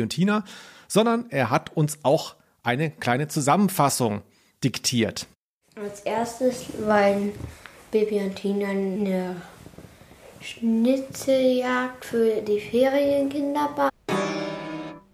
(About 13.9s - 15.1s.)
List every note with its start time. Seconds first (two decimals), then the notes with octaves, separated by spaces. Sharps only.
14.09 D#2 E3 G3 D4 D#4 F#4 G#4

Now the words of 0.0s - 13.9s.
und Tina, sondern er hat uns auch eine kleine Zusammenfassung diktiert. Als erstes wollen Bibi und Tina eine Schnitzeljagd für die Ferienkinder